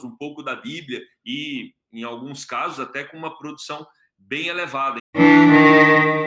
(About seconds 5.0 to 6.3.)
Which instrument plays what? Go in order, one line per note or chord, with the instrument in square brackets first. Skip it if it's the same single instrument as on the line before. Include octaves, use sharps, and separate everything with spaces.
[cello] E3 D4
D#3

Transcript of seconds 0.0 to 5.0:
um pouco da Bíblia e, em alguns casos, até com uma produção bem elevada.